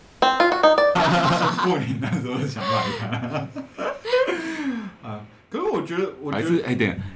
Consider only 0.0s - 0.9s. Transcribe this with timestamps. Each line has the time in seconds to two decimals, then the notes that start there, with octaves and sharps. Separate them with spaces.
0.22 C4
0.40 F4
0.52 F#4
0.63 D#4
0.78 D5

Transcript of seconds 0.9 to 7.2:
过年那时候想法一看，啊，可是我觉得，我觉得，还是哎，等